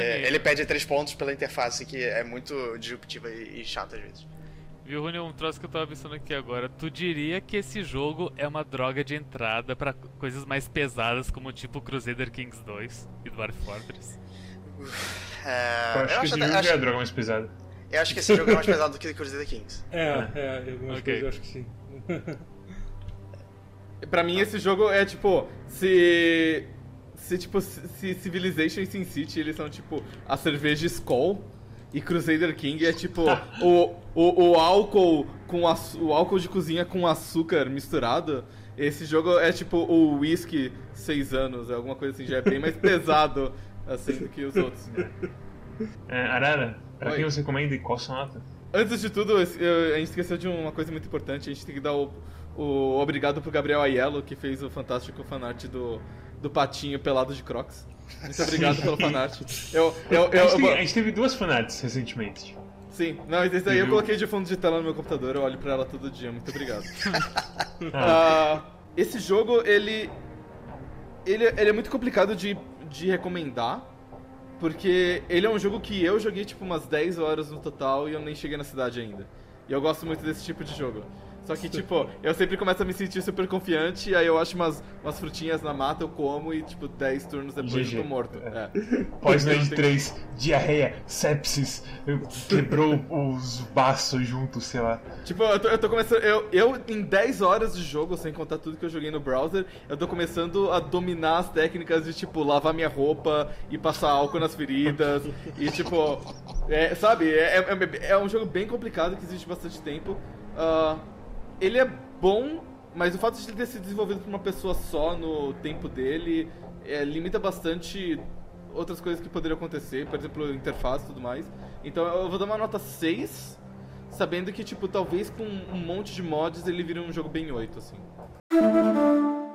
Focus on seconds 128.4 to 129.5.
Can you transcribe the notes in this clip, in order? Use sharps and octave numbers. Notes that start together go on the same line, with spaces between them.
E4
A3
E4
A3
D4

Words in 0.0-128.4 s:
ele pede 3 pontos pela interface, que é muito disruptiva e, e chata às vezes. Viu, Rony, um troço que eu tava pensando aqui agora. Tu diria que esse jogo é uma droga de entrada para coisas mais pesadas, como tipo Crusader Kings 2 e Dwarf Fortress? É, eu acho que esse jogo acho... é a droga mais pesada. Eu acho que esse jogo é mais pesado do que Crusader Kings. É, é, algumas Ok. coisas eu acho que sim. Pra mim, esse jogo é tipo. Se. Se, tipo, se Civilization e SimCity eles são tipo a cerveja Skol e Crusader King é tipo o, o, o álcool com o álcool de cozinha com açúcar misturado. Esse jogo é tipo o whisky 6 anos, é alguma coisa assim, já é bem mais pesado assim do que os outros. É, Arara, pra Oi. quem você recomenda e qual sua nota? Antes de tudo, a gente esqueceu de uma coisa muito importante. A gente tem que dar o, o obrigado pro Gabriel Aiello, que fez o fantástico fanart do, do patinho pelado de Crocs. Muito obrigado pelo fanart. Eu, eu, eu, a, gente teve, a gente teve duas fanarts recentemente. sim, não, mas esse daí eu coloquei de fundo de tela no meu computador, eu olho pra ela todo dia. Muito obrigado. Ah, esse jogo, ele, ele. Ele é muito complicado de, de recomendar. Porque ele é um jogo que eu joguei tipo umas 10 horas no total e eu nem cheguei na cidade ainda. E eu gosto muito desse tipo de jogo. Só que, tipo, eu sempre começo a me sentir super confiante, aí eu acho umas, umas frutinhas na mata, eu como e, tipo, 10 turnos depois GG. eu tô morto. É. Pós-noite Tem- 3, diarreia, sepsis, quebrou os baços juntos, sei lá. Tipo, eu tô, eu tô começando. Eu, eu, em 10 horas de jogo, sem contar tudo que eu joguei no browser, eu tô começando a dominar as técnicas de, tipo, lavar minha roupa e passar álcool nas feridas. e, tipo. É, sabe? É, é, é um jogo bem complicado que existe bastante tempo. Ah, ele é bom, mas o fato de ele ter sido desenvolvido por uma pessoa só no tempo dele é, limita bastante outras coisas que poderiam acontecer, por exemplo, interface e tudo mais. Então eu vou dar uma nota 6, sabendo que, tipo, talvez com um monte de mods ele vire um jogo bem 8, assim.